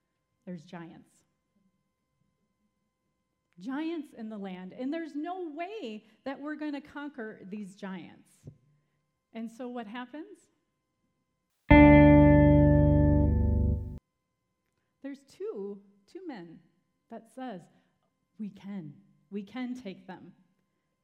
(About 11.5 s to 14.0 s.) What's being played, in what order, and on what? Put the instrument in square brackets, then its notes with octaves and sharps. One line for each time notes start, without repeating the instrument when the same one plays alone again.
[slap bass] G1 D2 G2 [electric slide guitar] D4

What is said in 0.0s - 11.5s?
there's giants. Giants in the land. And there's no way that we're going to conquer these giants. And so what happens?